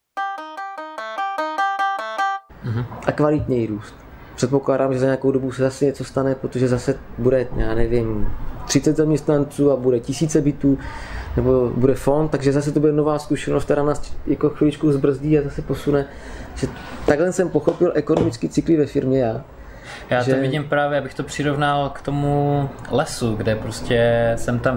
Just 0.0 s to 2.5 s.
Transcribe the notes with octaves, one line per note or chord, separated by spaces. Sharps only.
G4
D#4
G4
D#4
A3
G4
D#4
G4
G4
A3
G4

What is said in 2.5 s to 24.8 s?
Mhm. a kvalitněji růst. Předpokládám, že za nějakou dobu se zase něco stane, protože zase bude, já nevím, 30 zaměstnanců a bude tisíce bytů, nebo bude fond, takže zase to bude nová zkušenost, která nás jako chviličku zbrzdí a zase posune. Že takhle jsem pochopil ekonomický cykly ve firmě já. Já to že- vidím právě, abych to přirovnal k tomu lesu, kde prostě sem tam